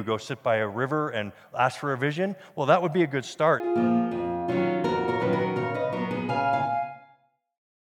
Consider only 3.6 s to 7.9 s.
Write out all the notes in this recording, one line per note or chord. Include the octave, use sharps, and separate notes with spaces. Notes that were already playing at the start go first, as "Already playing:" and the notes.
Already playing: F4 G#4
F3 A#3
F2
D#3 F#3 C#4 F4
F2 F#4 A#4
A#4 C#5
D#3 F#3 C#4 F4 B4
F#4 A#4
C#3 A#4 C#5
B4 D#5
F#3 B3 A#4 C#5
G#4 B4
C#3 F5 G#5
F5 G#5